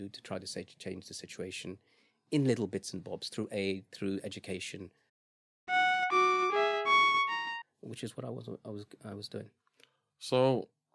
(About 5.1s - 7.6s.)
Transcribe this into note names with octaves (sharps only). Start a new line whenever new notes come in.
F#5
F#4 D6
G#4 E5
C#6
A#5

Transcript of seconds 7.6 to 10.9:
which is what I was I was I was doing. So,